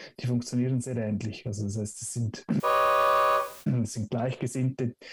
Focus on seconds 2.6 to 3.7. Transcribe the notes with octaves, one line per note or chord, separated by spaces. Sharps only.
G4 B4 C#5 D#5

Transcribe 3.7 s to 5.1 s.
es sind Gleichgesinnte,